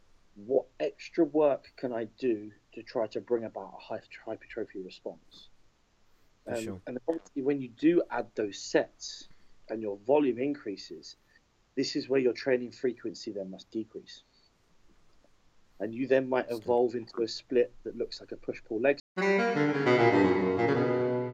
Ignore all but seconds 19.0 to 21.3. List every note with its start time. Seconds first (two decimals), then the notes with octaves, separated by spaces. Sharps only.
19.17 F#3
19.21 G3
19.38 A#3
19.55 D3
19.68 D3
19.73 C#3
19.86 B2
19.98 A#2
20.11 G2
20.24 F#2
20.41 F#2
20.58 A#2
20.68 C#3
20.75 B2